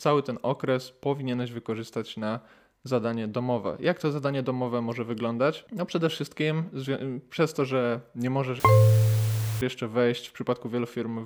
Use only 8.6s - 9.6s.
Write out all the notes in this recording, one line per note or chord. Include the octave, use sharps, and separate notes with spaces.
A2 C5